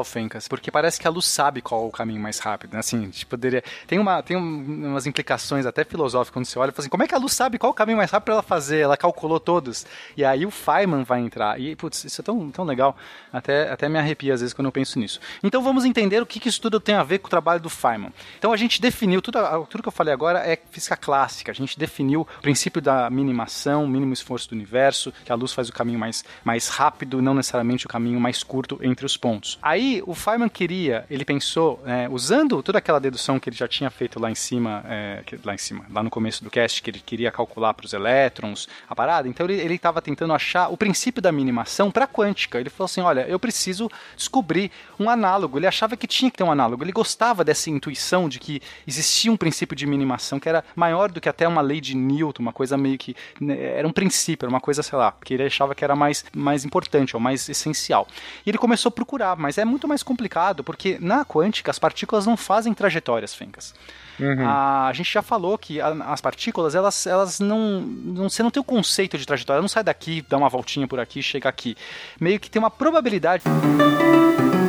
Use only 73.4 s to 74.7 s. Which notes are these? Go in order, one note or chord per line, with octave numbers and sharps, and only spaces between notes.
D#2
D3
D5
E4
E4
C3
F#3